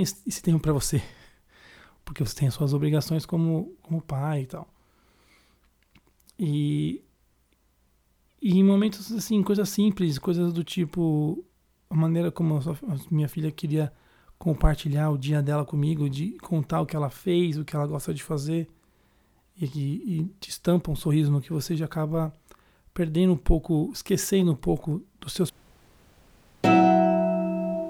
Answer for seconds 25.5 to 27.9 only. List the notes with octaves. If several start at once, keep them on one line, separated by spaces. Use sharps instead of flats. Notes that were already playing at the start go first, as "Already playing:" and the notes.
F#3 E4 E5